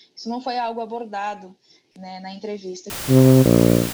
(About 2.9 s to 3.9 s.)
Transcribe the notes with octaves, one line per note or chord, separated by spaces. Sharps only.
C3
A#1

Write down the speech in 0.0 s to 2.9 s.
isso não foi algo abordado né, na entrevista.